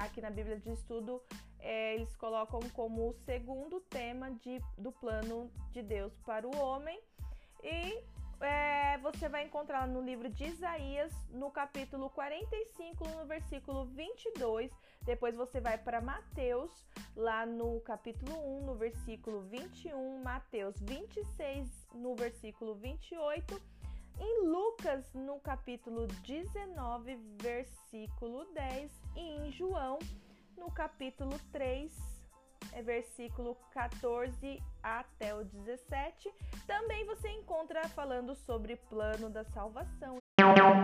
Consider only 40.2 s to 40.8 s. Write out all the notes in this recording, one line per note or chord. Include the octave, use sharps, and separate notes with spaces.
G3
G3